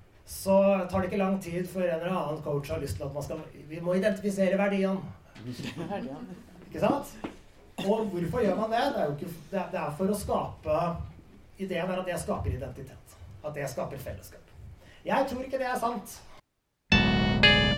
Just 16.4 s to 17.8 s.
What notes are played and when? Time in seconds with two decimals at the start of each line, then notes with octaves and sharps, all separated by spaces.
16.92 D1 B1 G#3 F#4 A5
17.43 G#4 D5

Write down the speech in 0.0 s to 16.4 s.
Så tar det ikke lang tid før en eller annen coach har lyst til at man skal Vi må identifisere verdien. Ikke sant? Og hvorfor gjør man det? Det er, ikke, det er for å skape Ideen er at det skaper identitet. At det skaper fellesskap. Jeg tror ikke det er sant.